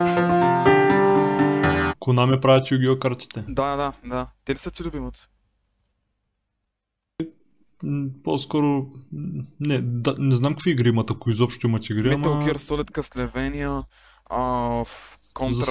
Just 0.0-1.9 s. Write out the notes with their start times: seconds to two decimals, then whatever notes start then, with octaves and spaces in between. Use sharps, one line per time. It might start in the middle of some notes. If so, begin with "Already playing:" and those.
Already playing: F3 F4
0.17 F3
0.29 F4
0.41 C3
0.66 D3 G4
0.90 G3
1.15 D3
1.39 D3
1.63 E2